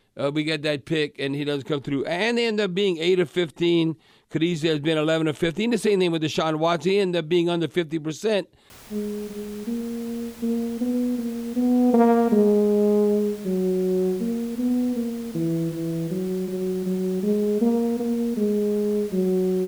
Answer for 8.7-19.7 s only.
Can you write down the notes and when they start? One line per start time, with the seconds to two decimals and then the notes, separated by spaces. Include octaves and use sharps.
8.91 G#3
9.30 G#3
9.67 A#3
10.42 A#3
10.81 B3
11.18 A#3
11.56 B3
11.94 A#3
12.32 G#3
13.45 F#3
14.20 A#3
14.58 B3
14.96 A#3
15.34 E3
15.72 E3
16.11 F#3
16.48 F#3
16.86 F#3
17.23 G#3
17.61 A#3
17.99 A#3
18.37 G#3
19.12 F#3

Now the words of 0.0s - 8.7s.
uh, we get that pick and he doesn't come through. And they end up being 8 of 15. Khadija has been 11 of 15. The same thing with Deshaun Watson. He ended up being under 50%.